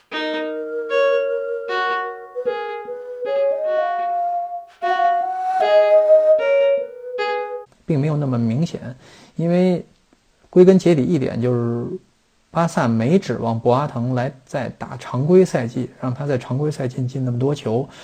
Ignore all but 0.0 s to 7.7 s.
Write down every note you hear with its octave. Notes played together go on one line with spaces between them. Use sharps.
D#4 A#4
C#5
F#4
B4
G#4 A#4
B4
G#4 C#5
D#5
F#4
F5
F#4 F5
F#5
F5
F#5
G#4 D#5
A#4 C#5
B4
G#4 B4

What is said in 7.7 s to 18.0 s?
并没有那么明显，因为归根结底一点就是，巴萨没指望博阿滕来再打常规赛季，让他在常规赛季进那么多球，